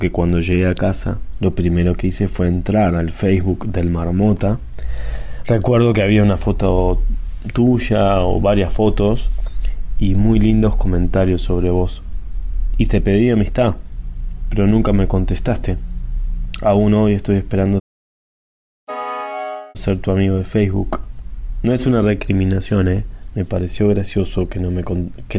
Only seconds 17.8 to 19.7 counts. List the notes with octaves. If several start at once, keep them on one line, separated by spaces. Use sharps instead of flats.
B3 C#4 G#4 D#5
F#5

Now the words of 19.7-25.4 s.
ser tu amigo de Facebook. No es una recriminación, ¿eh? Me pareció gracioso que no me, que